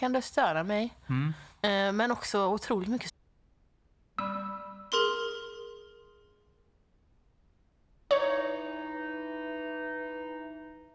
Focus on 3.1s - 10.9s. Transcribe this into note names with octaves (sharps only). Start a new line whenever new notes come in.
G3 E6
G#4 A#4 C6 G7
E3 D#4 C#5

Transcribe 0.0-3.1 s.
kan det störa mig. Eh, Men också otroligt mycket